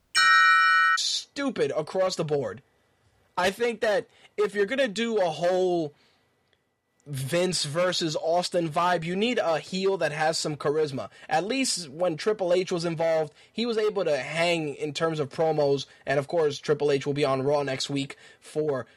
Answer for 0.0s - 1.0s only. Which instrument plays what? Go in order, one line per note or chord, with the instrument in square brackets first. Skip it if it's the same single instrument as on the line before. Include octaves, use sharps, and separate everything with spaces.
[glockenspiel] E6 F#6 G6 A#6 D7 F#7